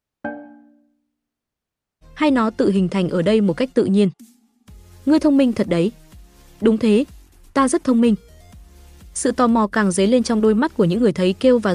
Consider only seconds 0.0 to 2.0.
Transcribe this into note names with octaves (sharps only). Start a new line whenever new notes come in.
A#3 D4 D5 F#5 G#5 G6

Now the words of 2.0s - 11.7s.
hay nó tự hình thành ở đây một cách tự nhiên. Ngươi thông minh thật đấy. Đúng thế, ta rất thông minh. Sự tò mò càng dấy lên trong đôi mắt của những người thấy kêu và